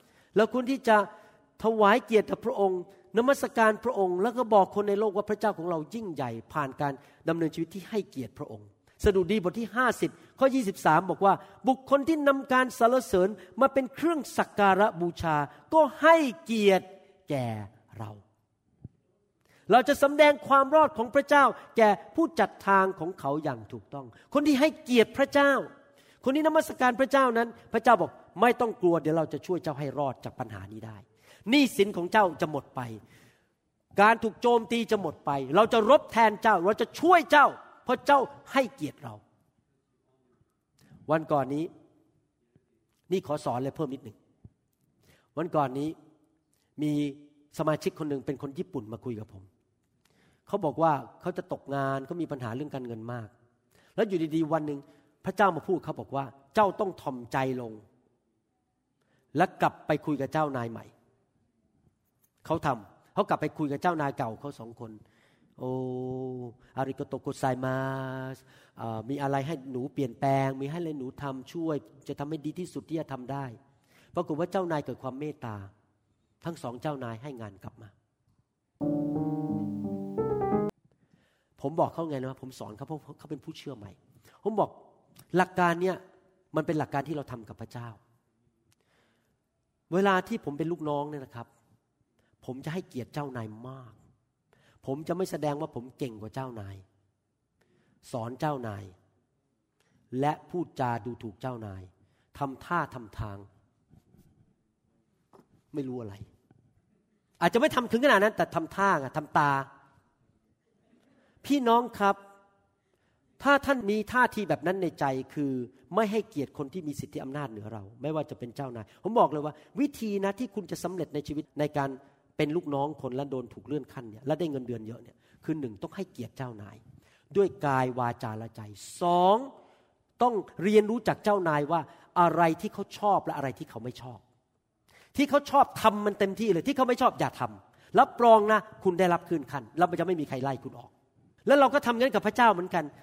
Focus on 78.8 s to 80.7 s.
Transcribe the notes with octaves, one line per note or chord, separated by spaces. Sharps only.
A1 D3 D4
D#3
G#2
G3
C2 A4
G#4
G4
D#3 G#3 G#4